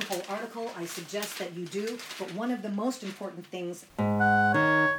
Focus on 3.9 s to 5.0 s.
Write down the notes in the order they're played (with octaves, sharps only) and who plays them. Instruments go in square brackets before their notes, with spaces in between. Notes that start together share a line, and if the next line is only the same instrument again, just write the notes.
[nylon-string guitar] G#2
[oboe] F#5
[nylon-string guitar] D#3 [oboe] C#5